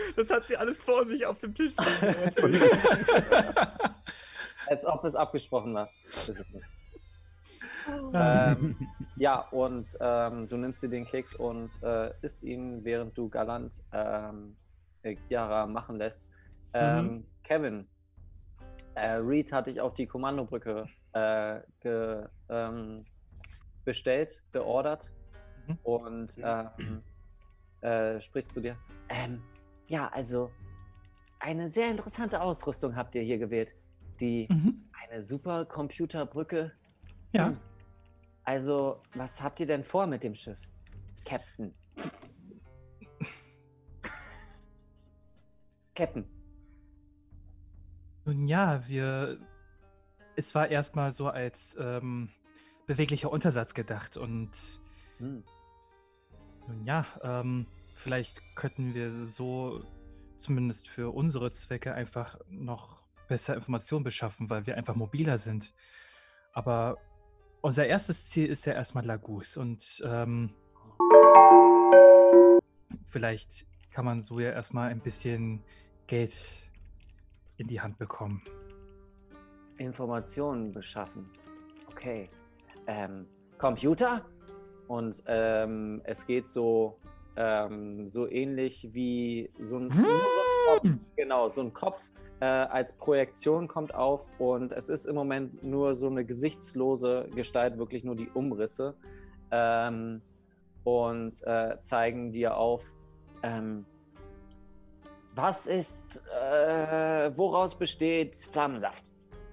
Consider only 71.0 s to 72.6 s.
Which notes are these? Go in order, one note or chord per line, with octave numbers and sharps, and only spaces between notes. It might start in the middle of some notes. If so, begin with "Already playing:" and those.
Already playing: F4 A5 C#6
A4 D5 A#5
C#6
G5 A#5
F4
C#5
F4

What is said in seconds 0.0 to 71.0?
das hat sie alles vor sich auf dem Tisch als ob es abgesprochen war. Ist es nicht. ähm, ja, und ähm, du nimmst dir den Keks und äh, isst ihn, während du galant ähm, äh, Chiara machen lässt. Ähm, Kevin, äh, Reed hat dich auf die Kommandobrücke äh, ge, ähm, bestellt, beordert Mhm. Und ähm, äh, spricht zu dir. Ähm, ja, also eine sehr interessante Ausrüstung habt ihr hier gewählt. Die Mhm. eine super Computerbrücke. Ja. Also, was habt ihr denn vor mit dem Schiff, Captain? Captain. Nun ja, wir. Es war erstmal so als ähm, beweglicher Untersatz gedacht und Hm. Nun ja, ähm, vielleicht könnten wir so zumindest für unsere Zwecke einfach noch besser Informationen beschaffen, weil wir einfach mobiler sind. Aber unser erstes Ziel ist ja erstmal Lagus und ähm,